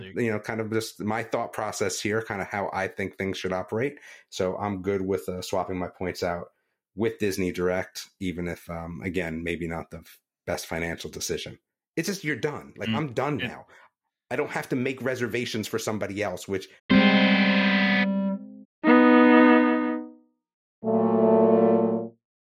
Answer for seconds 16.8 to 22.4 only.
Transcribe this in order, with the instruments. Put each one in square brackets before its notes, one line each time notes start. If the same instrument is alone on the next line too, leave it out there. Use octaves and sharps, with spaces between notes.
[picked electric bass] G3 [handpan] G#3 C4 [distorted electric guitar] B3 C5
[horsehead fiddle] B3 D#4
[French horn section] A#2 F#3 A3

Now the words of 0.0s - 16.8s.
you go. know kind of just my thought process here kind of how i think things should operate so i'm good with uh, swapping my points out with Disney Direct, even if, um, again, maybe not the f- best financial decision. It's just you're done. Like Mm. I'm done Yeah. now. I don't have to make reservations for somebody else, which